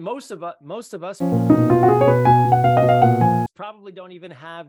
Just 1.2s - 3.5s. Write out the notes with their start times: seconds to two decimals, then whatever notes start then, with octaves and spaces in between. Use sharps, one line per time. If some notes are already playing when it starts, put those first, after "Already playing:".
Already playing: F3 C#4
1.32 A#2
1.50 B2 D#4
1.70 B2 F4
1.83 F#4
1.88 B2 G#4
2.01 C#5
2.07 B2 B4
2.25 B2 G#5
2.45 B2
2.52 F#5
2.64 B2 F5
2.77 D#5
2.82 B2
2.89 F5
3.02 A#2 F#5
3.21 F3 G#5